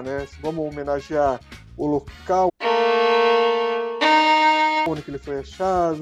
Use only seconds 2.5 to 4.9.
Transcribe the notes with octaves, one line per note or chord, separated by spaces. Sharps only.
A3 A#3
D#4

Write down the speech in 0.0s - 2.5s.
né? Se vamos homenagear o local